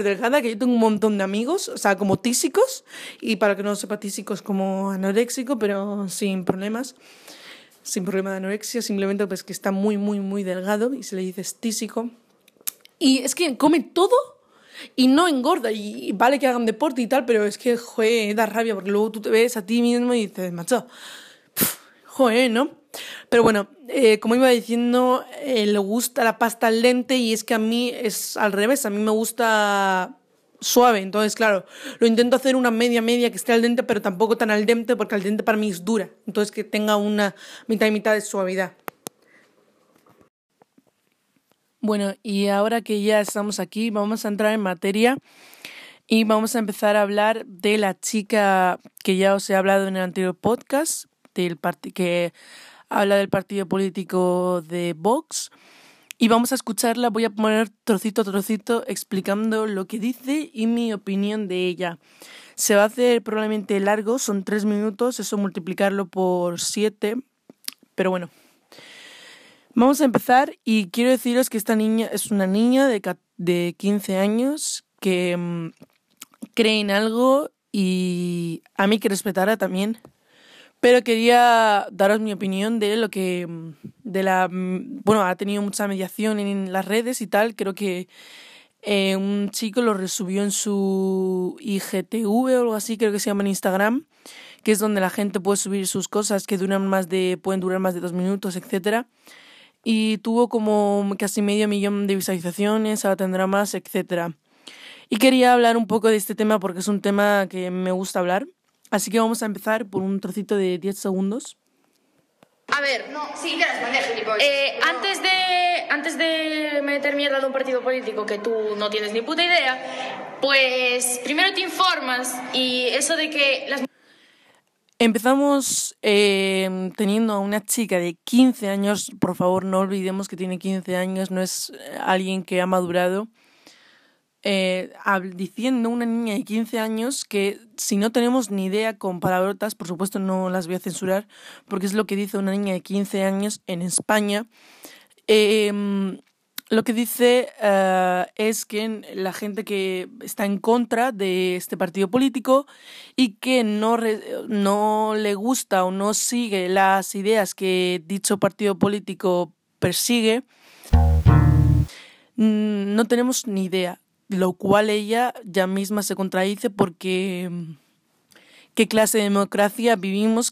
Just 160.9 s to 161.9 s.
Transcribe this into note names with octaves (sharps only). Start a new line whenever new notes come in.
D#2
D#2 A#2 D3 D#3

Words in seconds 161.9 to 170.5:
mm, no tenemos ni idea, lo cual ella ya misma se contradice porque qué clase de democracia vivimos,